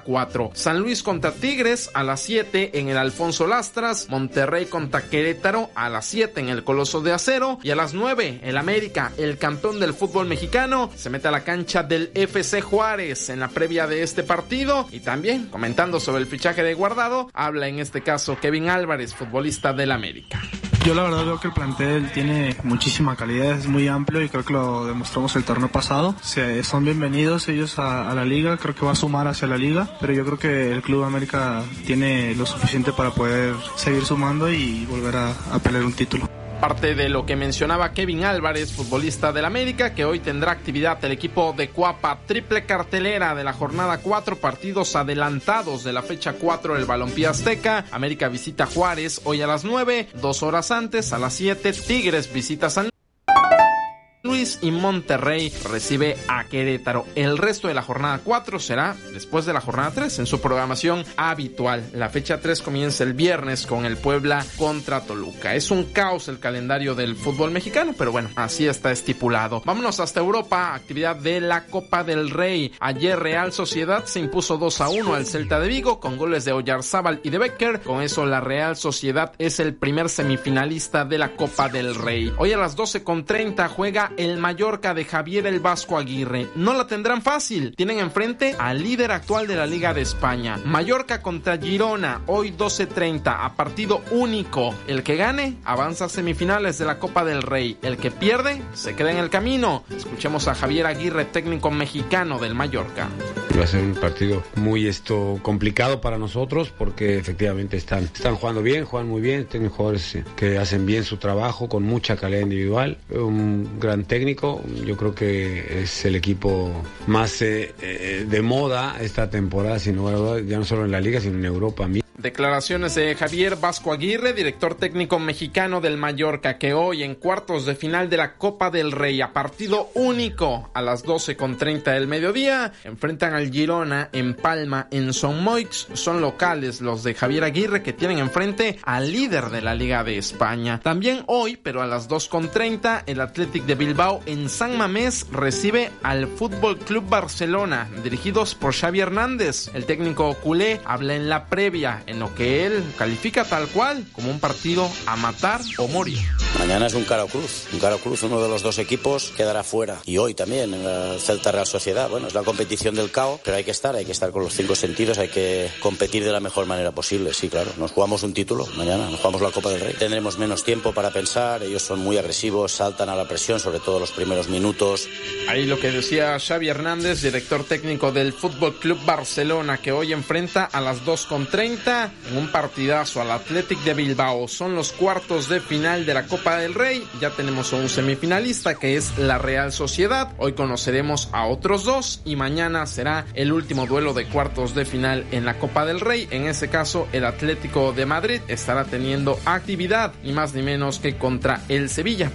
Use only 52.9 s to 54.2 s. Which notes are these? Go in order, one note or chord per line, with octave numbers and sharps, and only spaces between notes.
G5
C#6
F#5
E5
A5